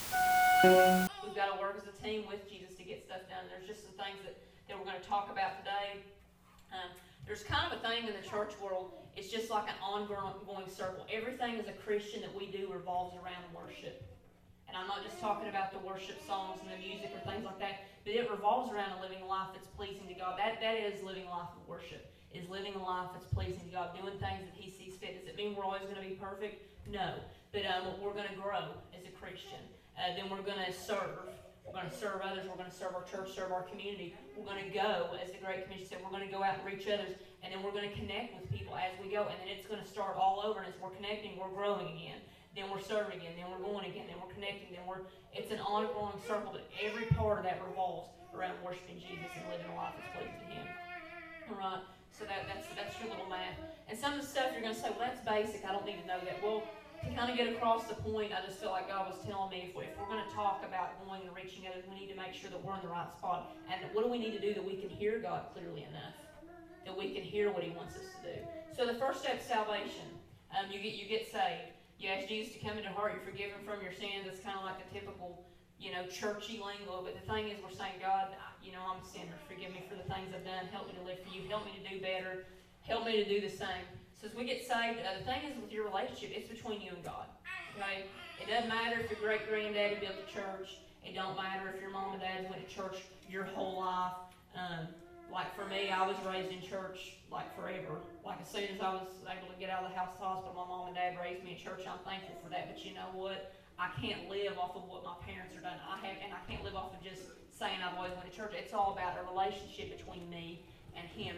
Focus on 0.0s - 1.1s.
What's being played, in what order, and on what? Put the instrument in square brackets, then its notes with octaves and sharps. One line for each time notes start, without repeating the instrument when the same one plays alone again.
[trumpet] F#5
[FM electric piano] F#3 F#6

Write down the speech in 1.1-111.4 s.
We've got to work as a team with Jesus to get stuff done. There's just some things that, that we're going to talk about today. Um, there's kind of a thing in the church world, it's just like an ongoing circle. Everything as a Christian that we do revolves around worship. And I'm not just talking about the worship songs and the music or things like that, but it revolves around a living life that's pleasing to God. That, that is living life of worship, is living a life that's pleasing to God, doing things that He sees fit. Does it mean we're always going to be perfect? No. But um, we're going to grow as a Christian. Uh, then we're going to serve. We're going to serve others. We're going to serve our church, serve our community. We're going to go, as the Great Commission said, we're going to go out and reach others. And then we're going to connect with people as we go. And then it's going to start all over. And as we're connecting, we're growing again then we're serving again, then we're going again, then we're connecting, then we're it's an ongoing circle that every part of that revolves around worshiping Jesus and living a life that's pleasing to Him. All right. So that, that's that's your little math. And some of the stuff you're going to say, well, that's basic. I don't need to know that. Well, to kind of get across the point, I just feel like God was telling me if, we, we're going to talk about going and reaching others, we need to make sure that we're in the right spot. And what do we need to do that we can hear God clearly enough? That we can hear what He wants us to do. So the first step is salvation. Um, you get you get saved you ask Jesus to come into heart, you're forgiven from your sins. It's kind of like the typical, you know, churchy lingo. But the thing is, we're saying, God, you know, I'm a sinner. Forgive me for the things I've done. Help me to live for you. Help me to do better. Help me to do the same. So as we get saved, uh, the thing is with your relationship, it's between you and God. Okay? It doesn't matter if your great granddaddy built a church. It don't matter if your mom and dad went to church your whole life. Um, like for me, I was raised in church like forever. Like as soon as I was able to get out of the house to the hospital, my mom and dad raised me in church. I'm thankful for that. But you know what? I can't live off of what my parents are done. I have, and I can't live off of just saying I've always went to church. It's all about a relationship between me and Him.